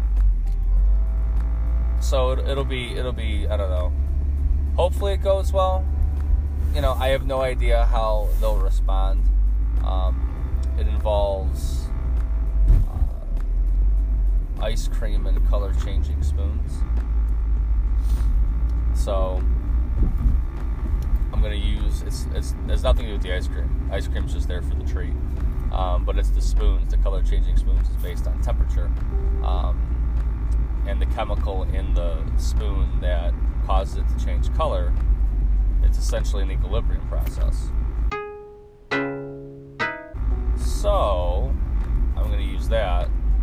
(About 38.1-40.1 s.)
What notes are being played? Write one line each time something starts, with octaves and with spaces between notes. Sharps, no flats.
G#4
C#3 F4 B4 E5 G5
D#4 E4 B4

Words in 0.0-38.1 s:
so it, it'll be it'll be I don't know. Hopefully it goes well you know, I have no idea how they'll respond. Um, it involves uh, ice cream and color changing spoons. So I'm gonna use it's it's nothing to do with the ice cream. Ice cream's just there for the treat. Um, but it's the spoons, the color changing spoons is based on temperature. Um, and the chemical in the spoon that causes it to change color it's essentially an equilibrium process.